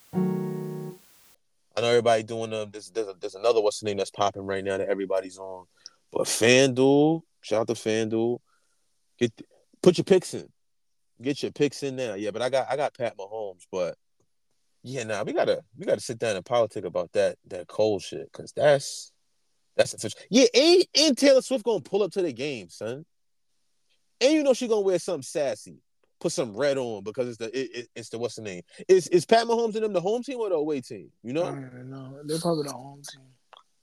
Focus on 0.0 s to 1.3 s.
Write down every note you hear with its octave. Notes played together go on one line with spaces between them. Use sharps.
D#3 F#3 A3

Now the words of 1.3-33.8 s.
I know everybody doing them. There's, there's, there's another what's the name that's popping right now that everybody's on. But FanDuel, shout out to FanDuel. Get Put your picks in. Get your picks in now. Yeah, but I got I got Pat Mahomes, but yeah, now nah, we gotta we gotta sit down and politic about that that cold shit because that's that's official. Yeah, and, and Taylor Swift gonna pull up to the game, son. And you know she gonna wear something sassy, put some red on because it's the it, it, it's the what's the name? Is is Pat Mahomes and them the home team or the away team? You know? No, they're probably the home team.